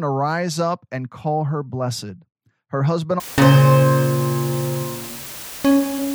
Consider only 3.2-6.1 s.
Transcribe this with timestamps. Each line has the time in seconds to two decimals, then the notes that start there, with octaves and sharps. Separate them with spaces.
3.38 A#2 C#3 C5
5.64 C#4